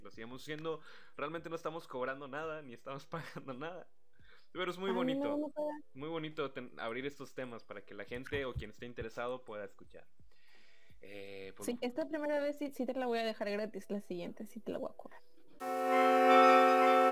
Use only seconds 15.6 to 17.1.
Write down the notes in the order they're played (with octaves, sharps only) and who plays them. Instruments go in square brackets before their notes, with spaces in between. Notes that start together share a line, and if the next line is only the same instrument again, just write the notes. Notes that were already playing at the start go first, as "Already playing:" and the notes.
Already playing: [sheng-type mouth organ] C4 F#4 A4
C6
D6
D#6
D6
D#6
C6
D6